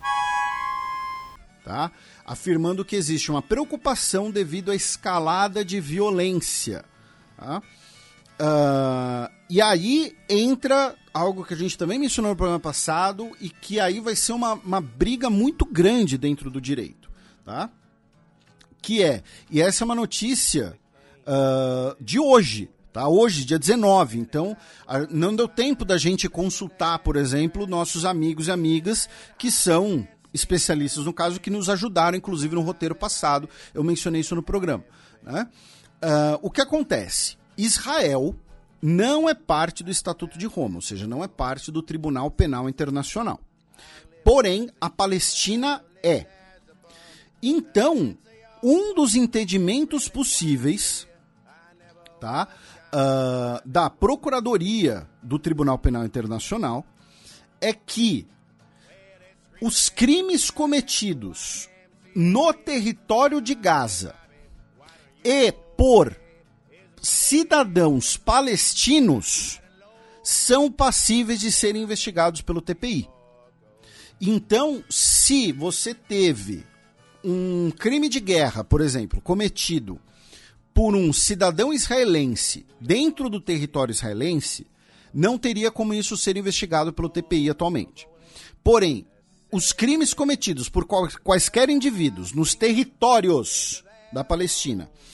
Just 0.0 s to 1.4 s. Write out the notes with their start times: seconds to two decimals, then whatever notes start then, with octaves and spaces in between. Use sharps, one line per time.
0.04 G#5 B5 C#6
0.50 C6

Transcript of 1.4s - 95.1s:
tá? afirmando que existe uma preocupação devido à escalada de violência. Tá? Uh, e aí entra algo que a gente também mencionou no programa passado e que aí vai ser uma, uma briga muito grande dentro do direito, tá? Que é, e essa é uma notícia uh, de hoje, tá? Hoje, dia 19. Então, não deu tempo da gente consultar, por exemplo, nossos amigos e amigas que são especialistas no caso, que nos ajudaram, inclusive, no roteiro passado. Eu mencionei isso no programa. Né? Uh, o que acontece? Israel não é parte do Estatuto de Roma, ou seja, não é parte do Tribunal Penal Internacional. Porém, a Palestina é. Então, um dos entendimentos possíveis tá, uh, da Procuradoria do Tribunal Penal Internacional é que os crimes cometidos no território de Gaza e por cidadãos palestinos são passíveis de serem investigados pelo TPI. Então, se você teve um crime de guerra, por exemplo, cometido por um cidadão israelense dentro do território israelense, não teria como isso ser investigado pelo TPI atualmente. Porém, os crimes cometidos por quaisquer indivíduos nos territórios da Palestina